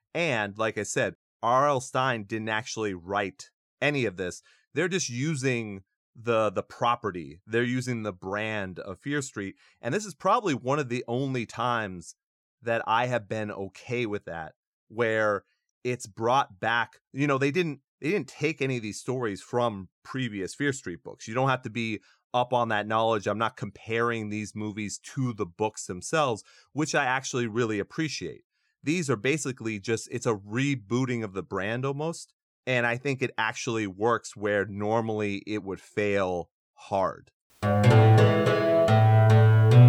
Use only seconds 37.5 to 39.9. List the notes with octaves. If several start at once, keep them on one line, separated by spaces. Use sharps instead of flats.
G#2
B2
A2
E3 G#3
E3 G#3
A2
A2
B2